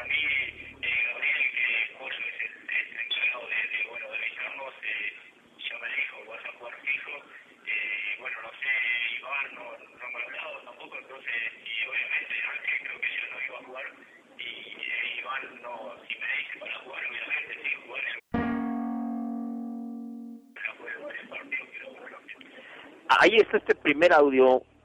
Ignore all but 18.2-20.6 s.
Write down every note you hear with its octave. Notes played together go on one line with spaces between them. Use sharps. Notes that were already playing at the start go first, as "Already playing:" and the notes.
A#3 C#4